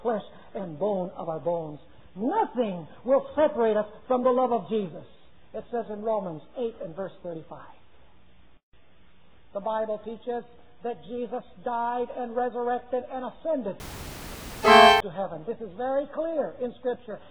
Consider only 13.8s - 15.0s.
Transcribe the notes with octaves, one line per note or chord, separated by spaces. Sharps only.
A3 A#3 G#4 A4 E5 G5 C6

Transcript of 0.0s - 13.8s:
flesh and bone of our bones. Nothing will separate us from the love of Jesus. It says in Romans 8 and verse 35. The Bible teaches that Jesus died and resurrected and ascended